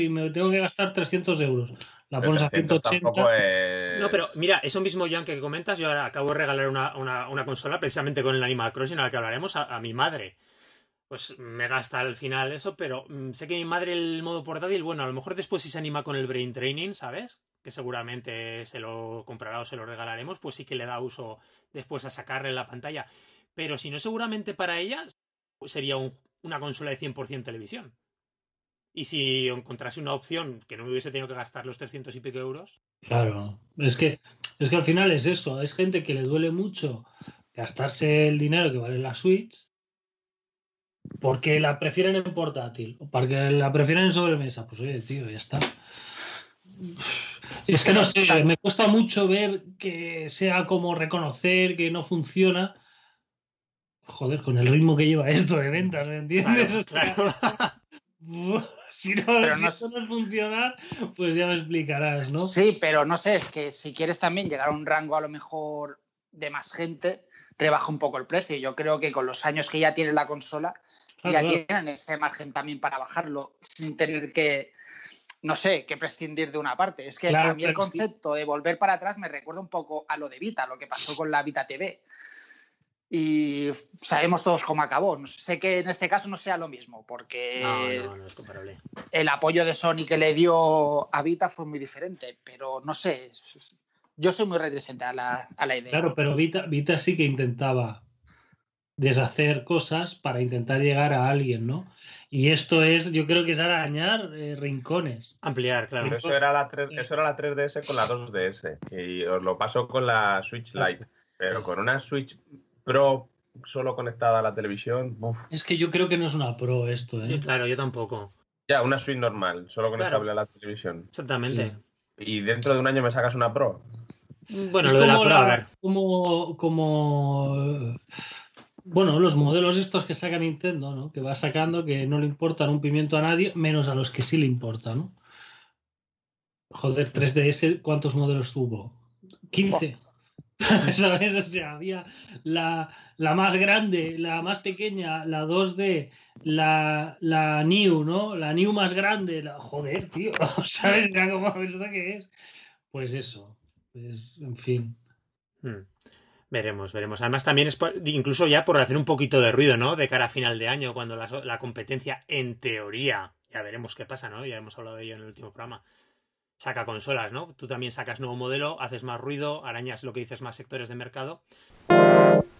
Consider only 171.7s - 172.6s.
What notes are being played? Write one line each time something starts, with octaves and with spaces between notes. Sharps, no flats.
C3 D#3 F3 G#3 F4 D5